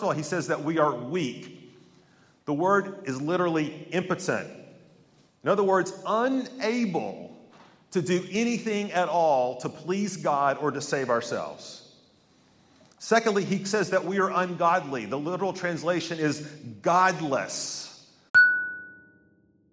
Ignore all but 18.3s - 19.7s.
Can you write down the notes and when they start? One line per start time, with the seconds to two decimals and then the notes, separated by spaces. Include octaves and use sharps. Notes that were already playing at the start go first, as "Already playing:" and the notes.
18.35 F#6